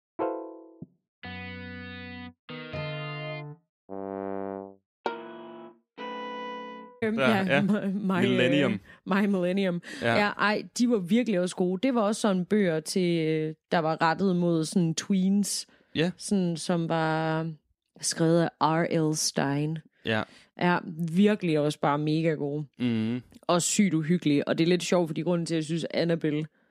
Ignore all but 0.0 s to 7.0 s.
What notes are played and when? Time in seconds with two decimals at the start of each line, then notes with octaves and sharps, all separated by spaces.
0.19 E4 F#4 A4 B4 C5 F5
1.24 F#2 B3 F#5
2.50 D#3 B3
2.73 D3 F4 D#5 A5
3.90 G2
5.06 A#2 E3 E4 A#4
5.98 F#2 A3 C4 B4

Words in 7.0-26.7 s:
Øhm, der, ja, ja. My, Millennium. Uh, my Millennium. Ja. Ja. ja, ej, de var virkelig også gode. Det var også sådan bøger, til, øh, der var rettet mod sådan tweens, Ja. sådan, som var skrevet af R.L. Stein. Ja. Er virkelig også bare mega gode. Mm. Og sygt uhyggelige. Og det er lidt sjovt, fordi grunden til, at jeg synes, at Annabelle,